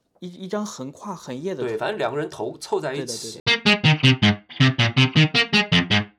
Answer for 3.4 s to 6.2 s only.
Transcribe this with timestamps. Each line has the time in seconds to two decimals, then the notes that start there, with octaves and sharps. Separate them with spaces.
3.48 A#3
3.66 G#3
3.85 D#3
4.04 C3
4.23 G#2
4.60 C3
4.79 A#2
4.97 C3
5.16 D#3
5.35 A#3
5.53 G#3
5.72 F2
5.91 G#2